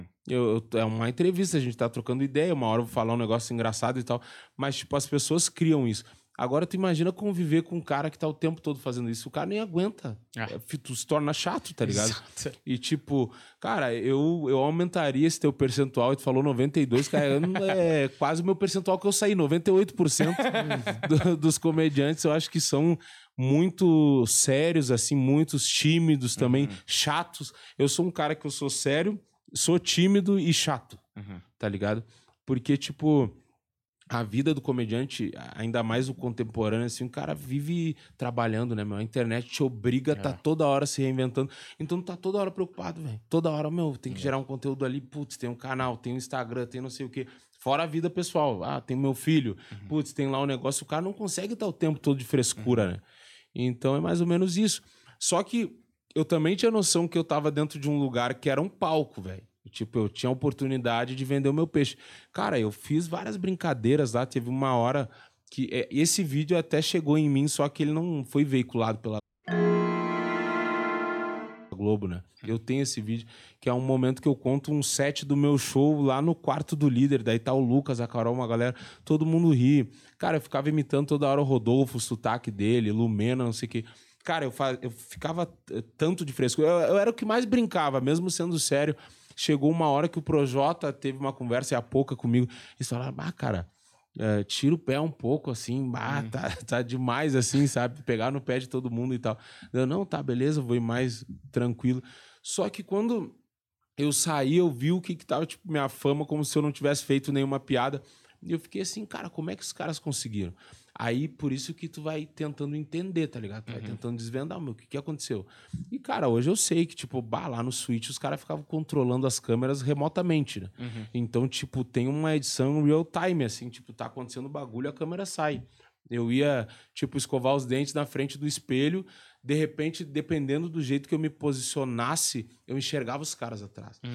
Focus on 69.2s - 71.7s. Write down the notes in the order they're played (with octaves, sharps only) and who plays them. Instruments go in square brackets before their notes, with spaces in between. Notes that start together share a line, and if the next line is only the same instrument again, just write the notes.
[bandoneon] D#3 A3 [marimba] F3 G#4 [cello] A#3 E4 [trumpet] F4